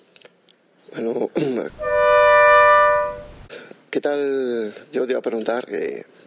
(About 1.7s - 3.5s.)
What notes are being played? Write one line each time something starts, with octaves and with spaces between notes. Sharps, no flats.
B4 D5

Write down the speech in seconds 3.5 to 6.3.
¿qué tal? Yo te iba a preguntar que